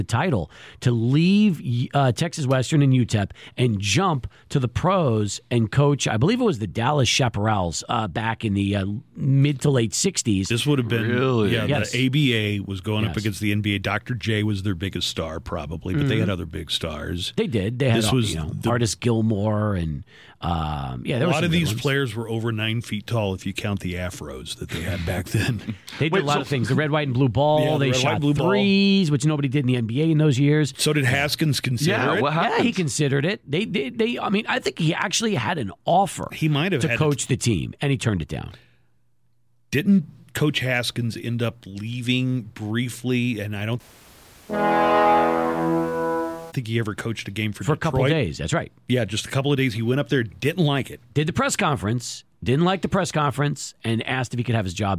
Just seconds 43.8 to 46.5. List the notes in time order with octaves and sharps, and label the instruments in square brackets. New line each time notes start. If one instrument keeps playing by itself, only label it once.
[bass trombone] E2 [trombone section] G#3
[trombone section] E3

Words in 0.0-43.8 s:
the title, to leave uh, Texas Western and UTEP and jump to the pros and coach, I believe it was the Dallas Chaparrals uh, back in the uh, mid to late 60s. This would have been Really? yeah. Yes. The ABA was going up against the NBA. Dr. J was their biggest star, probably, but they had other big stars. Mm-hmm. They did. They had This was you know, the- Artis Gilmore and um, yeah, there a lot of these ones. players were over nine feet tall if you count the afros that they had back then. They did Wait, a lot so- of things. The red, white, and blue ball. Yeah, the they red, white, shot blue ball. which nobody did in the NBA in those years. so did Haskins consider Yeah, it? what Yeah, he considered it. They, they, they. I mean, I think he actually had an offer He might have to had coach the team, and he turned it down. Didn't Coach Haskins end up leaving briefly? And I don't